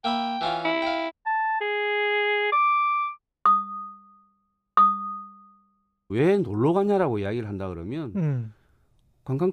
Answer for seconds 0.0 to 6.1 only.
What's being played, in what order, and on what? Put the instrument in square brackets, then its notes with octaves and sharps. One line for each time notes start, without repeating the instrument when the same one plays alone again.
[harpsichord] A#3 E5 B5 [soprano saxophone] G5
[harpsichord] E3 C#4 F4
[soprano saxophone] E4
[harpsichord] F5 G5
[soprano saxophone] A5
G#4
D6
[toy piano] D#6
D#6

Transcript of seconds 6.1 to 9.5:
왜 놀러 가냐라고 이야기를 한다 그러면 음. 관광